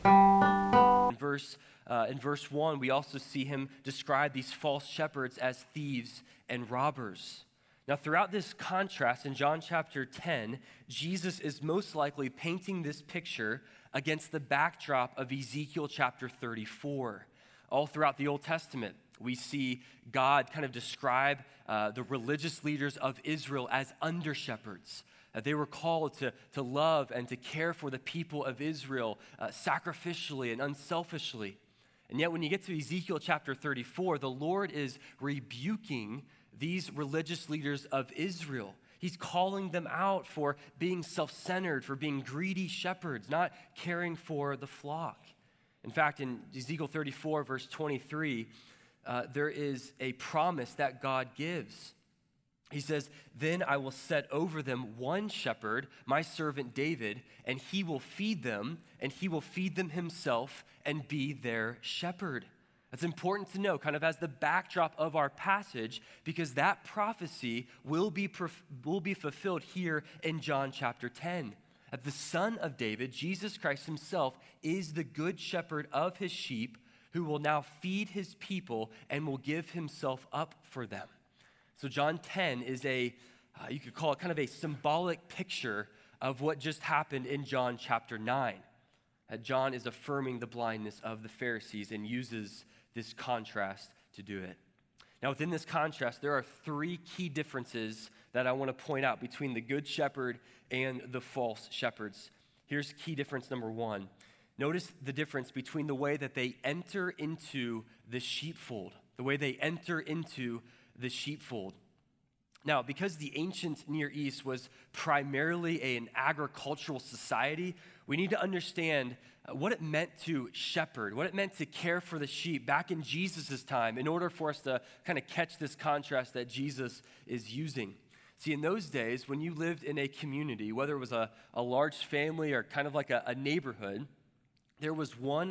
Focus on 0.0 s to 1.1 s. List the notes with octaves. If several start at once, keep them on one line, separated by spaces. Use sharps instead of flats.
G3
D4
B3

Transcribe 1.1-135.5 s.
in verse, uh, in verse 1, we also see him describe these false shepherds as thieves and robbers. Now, throughout this contrast in John chapter 10, Jesus is most likely painting this picture against the backdrop of Ezekiel chapter 34. All throughout the Old Testament, we see God kind of describe uh, the religious leaders of Israel as under shepherds, that they were called to, to love and to care for the people of Israel uh, sacrificially and unselfishly. And yet, when you get to Ezekiel chapter 34, the Lord is rebuking these religious leaders of Israel. He's calling them out for being self centered, for being greedy shepherds, not caring for the flock. In fact, in Ezekiel 34, verse 23, uh, there is a promise that God gives. He says, Then I will set over them one shepherd, my servant David, and he will feed them, and he will feed them himself and be their shepherd. That's important to know, kind of as the backdrop of our passage, because that prophecy will be, will be fulfilled here in John chapter 10. That the Son of David, Jesus Christ himself, is the good shepherd of his sheep who will now feed his people and will give himself up for them. So, John 10 is a, uh, you could call it kind of a symbolic picture of what just happened in John chapter 9. That John is affirming the blindness of the Pharisees and uses this contrast to do it. Now, within this contrast, there are three key differences that I want to point out between the good shepherd and the false shepherds. Here's key difference number one. Notice the difference between the way that they enter into the sheepfold, the way they enter into the sheepfold. Now, because the ancient Near East was primarily an agricultural society, we need to understand uh, what it meant to shepherd, what it meant to care for the sheep back in Jesus' time in order for us to kind of catch this contrast that Jesus is using. See, in those days, when you lived in a community, whether it was a, a large family or kind of like a, a neighborhood, there was one